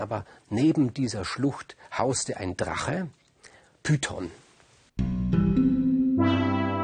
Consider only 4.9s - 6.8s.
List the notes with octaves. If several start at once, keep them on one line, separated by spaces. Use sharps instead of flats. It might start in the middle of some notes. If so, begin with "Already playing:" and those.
B1
G1 E3 G3
B3 C4
G2 E4